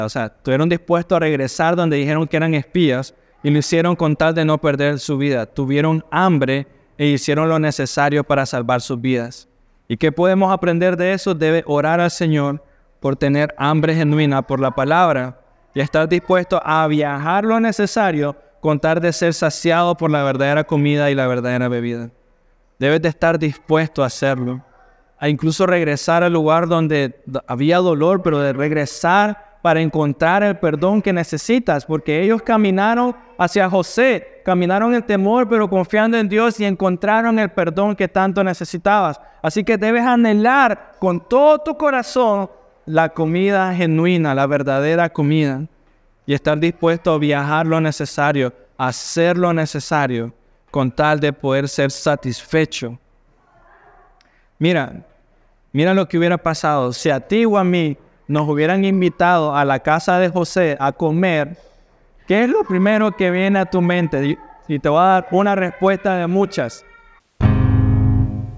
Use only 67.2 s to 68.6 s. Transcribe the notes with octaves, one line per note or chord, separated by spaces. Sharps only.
E1 G#2 C3